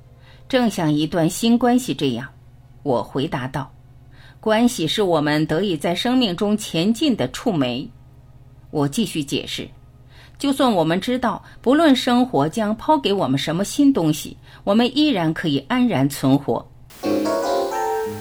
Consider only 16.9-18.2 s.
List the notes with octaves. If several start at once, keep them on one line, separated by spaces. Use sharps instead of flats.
G#2 D#3 F3 C#4 F#4
D#4 E4 A#4 B4 C#5
C4 C#4 F4 G4 B4
A4 G5 A5 A#5
G#2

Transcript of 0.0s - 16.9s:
正像一段新关系这样，我回答道。关系是我们得以在生命中前进的触媒。我继续解释：就算我们知道，不论生活将抛给我们什么新东西，我们依然可以安然存活。